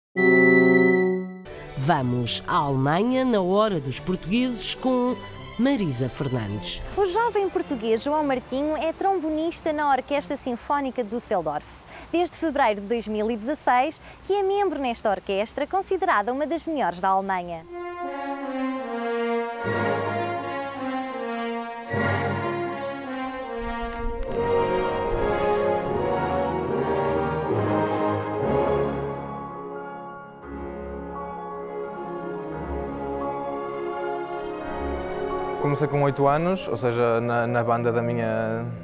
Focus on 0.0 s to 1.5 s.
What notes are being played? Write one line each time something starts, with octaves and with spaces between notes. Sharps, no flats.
C3 F#3 B6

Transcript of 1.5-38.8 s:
Vamos à Alemanha na hora dos portugueses com Marisa Fernandes. O jovem português João Martinho é trombonista na Orquestra Sinfónica de Düsseldorf. Desde fevereiro de 2016, que é membro nesta orquestra, considerada uma das melhores da Alemanha. Comecei com 8 anos, ou seja, na, na, banda da minha,